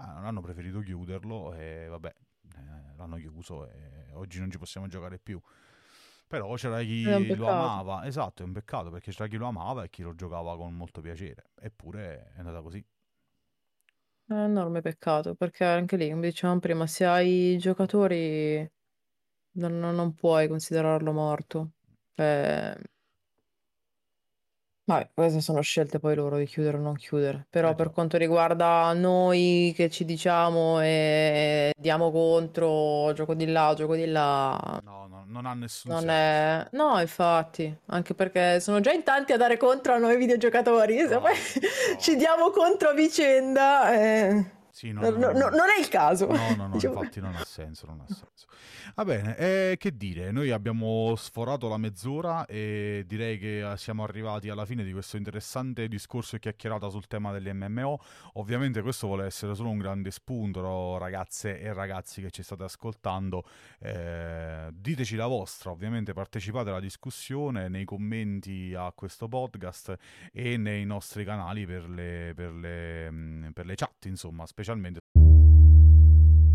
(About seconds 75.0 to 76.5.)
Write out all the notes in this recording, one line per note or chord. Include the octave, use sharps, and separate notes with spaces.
D#2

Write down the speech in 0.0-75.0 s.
Eh, non hanno preferito chiuderlo e vabbè, eh, l'hanno chiuso e oggi non ci possiamo giocare più. Però c'era chi lo amava, esatto, è un peccato perché c'era chi lo amava e chi lo giocava con molto piacere. Eppure è andata così. È un enorme peccato, perché anche lì, come dicevamo prima, se hai giocatori non, non- puoi considerarlo morto. Cioè, Vabbè, queste sono scelte poi loro di chiudere o non chiudere. Però Eh per già, quanto riguarda noi che ci diciamo e diamo contro, gioco di là, gioco di là, no, no, non ha nessun non senso. è... No, infatti, anche perché sono già in tanti a dare contro a noi videogiocatori. Se poi Brava, ci brava. diamo contro a vicenda, eh, Sì, no- non, no- no- non è il caso. No, no, no, Diciamo- infatti non ha senso, non ha senso. Va bene, eh, che dire, noi abbiamo sforato la mezz'ora e direi che eh, siamo arrivati alla fine di questo interessante discorso e chiacchierata sul tema delle MMO. Ovviamente questo vuole essere solo un grande spunto, ragazze e ragazzi che ci state ascoltando. Eh, diteci la vostra, ovviamente partecipate alla discussione nei commenti a questo podcast e nei nostri canali per le, per le, mm, per le chat, insomma, specialmente specialmente